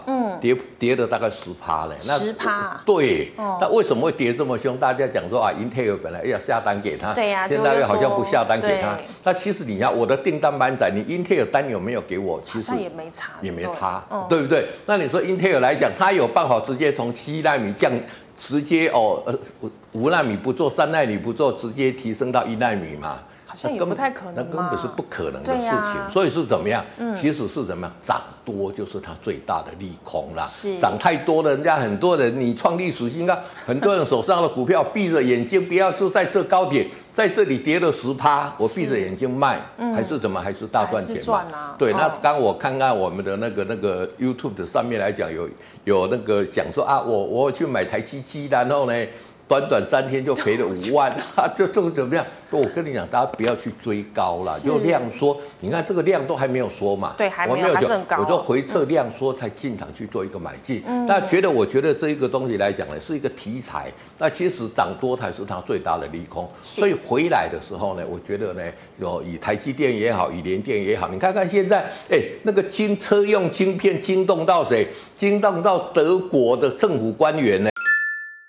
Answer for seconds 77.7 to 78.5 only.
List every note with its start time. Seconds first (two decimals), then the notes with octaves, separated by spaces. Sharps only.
77.76 F6
77.81 E7
77.85 A6